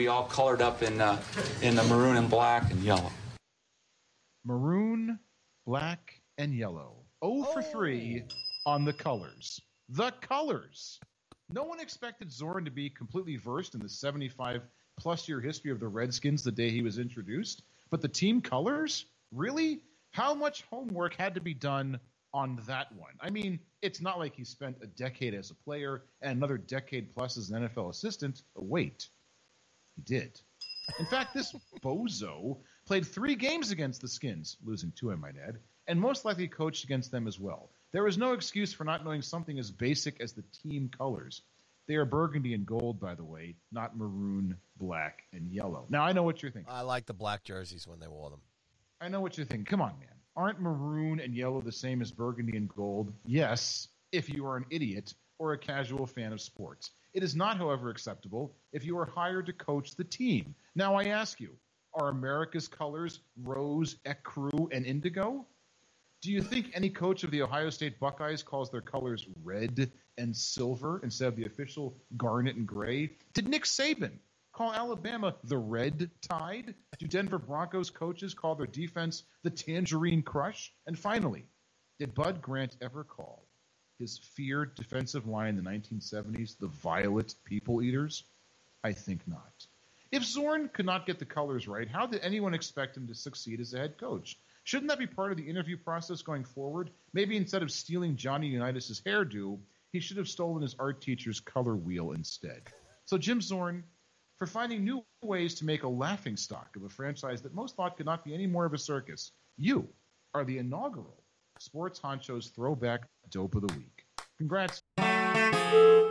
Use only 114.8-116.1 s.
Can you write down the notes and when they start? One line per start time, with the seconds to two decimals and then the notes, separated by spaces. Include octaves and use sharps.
114.98 F#3 A3
115.35 A3
115.52 F3 G#4
115.72 A4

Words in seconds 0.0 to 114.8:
be all colored up in uh, in the maroon and black and yellow Maroon, black, and yellow. 0 for 3 on the colors. The colors. No one expected Zorn to be completely versed in the 75 plus year history of the Redskins the day he was introduced, but the team colors? Really? How much homework had to be done on that one? I mean, it's not like he spent a decade as a player and another decade plus as an NFL assistant. Oh, wait, he did. In fact, this bozo played three games against the Skins, losing two, I might add, and most likely coached against them as well. There is no excuse for not knowing something as basic as the team colors. They are burgundy and gold, by the way, not maroon, black, and yellow. Now, I know what you're thinking. I like the black jerseys when they wore them. I know what you're thinking. Come on, man. Aren't maroon and yellow the same as burgundy and gold? Yes, if you are an idiot or a casual fan of sports. It is not, however, acceptable if you are hired to coach the team. Now, I ask you, are America's colors rose, ecru, and indigo? Do you think any coach of the Ohio State Buckeyes calls their colors red and silver instead of the official garnet and gray? Did Nick Saban call Alabama the Red Tide? Do Denver Broncos coaches call their defense the Tangerine Crush? And finally, did Bud Grant ever call his feared defensive line in the 1970s the Violet People Eaters? I think not. If Zorn could not get the colors right, how did anyone expect him to succeed as a head coach? Shouldn't that be part of the interview process going forward? Maybe instead of stealing Johnny Unitas' hairdo, he should have stolen his art teacher's color wheel instead. So, Jim Zorn, for finding new ways to make a laughing stock of a franchise that most thought could not be any more of a circus, you are the inaugural Sports Honcho's Throwback Dope of the Week. Congrats,